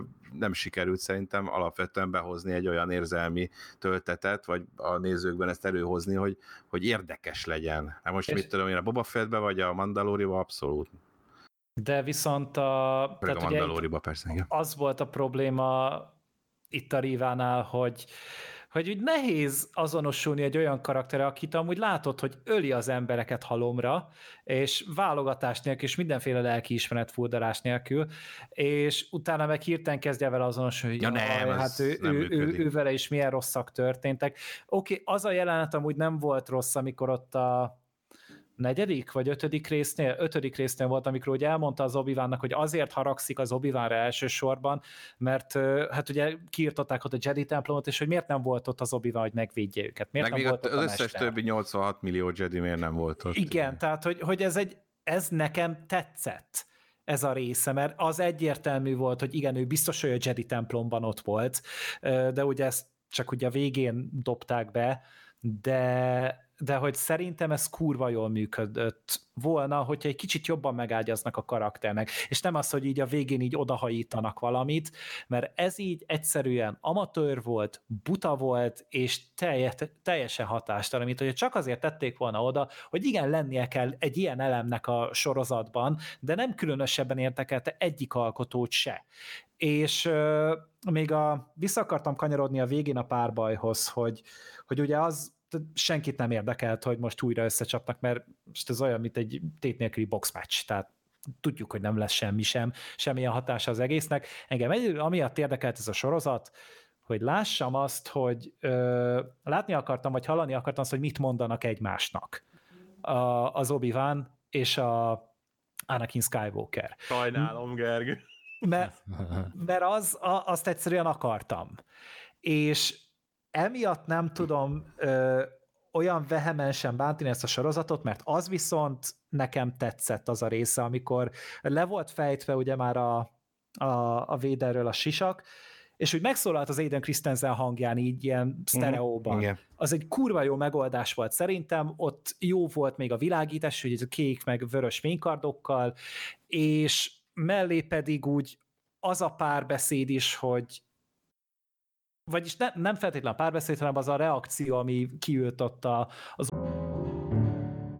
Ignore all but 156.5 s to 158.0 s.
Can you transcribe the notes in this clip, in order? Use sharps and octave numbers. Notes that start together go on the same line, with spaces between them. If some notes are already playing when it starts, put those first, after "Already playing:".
E2 B2 G#3 C4
D2 C3 F3
A2 D3 F#3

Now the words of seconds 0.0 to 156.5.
nem sikerült szerintem alapvetően behozni egy olyan érzelmi töltetet, vagy a nézőkben ezt előhozni, hogy, hogy érdekes legyen. Hát most és... mit tudom én, a Boba Fettbe, vagy a Mandaloriba abszolút. De viszont a... tehát a Mandaloriba persze, igen. Az volt a probléma itt a Rivánál, hogy hogy úgy nehéz azonosulni egy olyan karaktere, akit amúgy látod, hogy öli az embereket halomra, és válogatás nélkül, és mindenféle lelkiismeret furdarás nélkül, és utána meg hirtelen kezdje vele azonosulni, hogy ja, nem, hát ő, nem ő, ő, ő, vele is milyen rosszak történtek. Oké, okay, az a jelenet amúgy nem volt rossz, amikor ott a negyedik vagy ötödik résznél, ötödik résznél volt, amikor ugye elmondta az obi hogy azért haragszik az obi elsősorban, mert hát ugye kiirtották ott a Jedi templomot, és hogy miért nem volt ott az obi hogy megvédje őket. Miért Meg nem volt ott az összes mester? többi 86 millió Jedi miért nem volt ott. Igen, tehát hogy, hogy ez, egy, ez nekem tetszett ez a része, mert az egyértelmű volt, hogy igen, ő biztos, hogy a Jedi templomban ott volt, de ugye ezt csak ugye a végén dobták be, de de hogy szerintem ez kurva jól működött volna, hogyha egy kicsit jobban megágyaznak a karakternek, és nem az, hogy így a végén így odahajítanak valamit, mert ez így egyszerűen amatőr volt, buta volt, és teljes, teljesen hatástalan, mint hogy csak azért tették volna oda, hogy igen, lennie kell egy ilyen elemnek a sorozatban, de nem különösebben értekelte egyik alkotót se. És euh, még a, vissza akartam kanyarodni a végén a párbajhoz, hogy, hogy ugye az senkit nem érdekelt, hogy most újra összecsapnak, mert most ez olyan, mint egy tét nélküli boxmatch, tehát tudjuk, hogy nem lesz semmi sem, semmilyen hatása az egésznek. Engem egy, amiatt érdekelt ez a sorozat, hogy lássam azt, hogy ö, látni akartam, vagy hallani akartam azt, hogy mit mondanak egymásnak a, az obi és a Anakin Skywalker. Sajnálom, Gerg. Mert, mert az, a, azt egyszerűen akartam. És emiatt nem tudom ö, olyan vehemensen bántani ezt a sorozatot, mert az viszont nekem tetszett az a része, amikor le volt fejtve ugye már a, a, a véderről a sisak, és úgy megszólalt az Aiden Christensen hangján így ilyen sztereóban. Mm, igen. Az egy kurva jó megoldás volt szerintem, ott jó volt még a világítás, hogy a kék meg vörös fénykardokkal, és mellé pedig úgy az a párbeszéd is, hogy vagyis ne, nem feltétlenül a párbeszéd, hanem az a reakció, ami kiült ott a, az